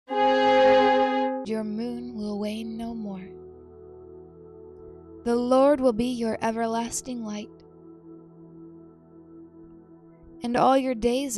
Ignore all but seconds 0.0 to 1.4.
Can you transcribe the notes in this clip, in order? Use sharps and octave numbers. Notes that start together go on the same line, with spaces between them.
C4 G#4